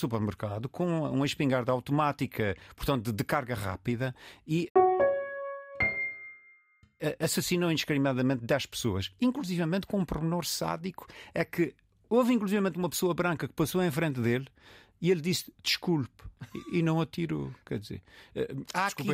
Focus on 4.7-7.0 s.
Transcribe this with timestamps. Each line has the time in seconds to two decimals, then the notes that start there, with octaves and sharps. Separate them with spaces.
4.76 F#4
5.00 C#5
5.80 C7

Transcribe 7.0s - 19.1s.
eh, assassinou indiscriminadamente 10 pessoas, inclusivamente com um pormenor sádico, é que houve inclusivamente uma pessoa branca que passou em frente dele e ele disse desculpe e, não atirou. Quer dizer, eh, há Desculpe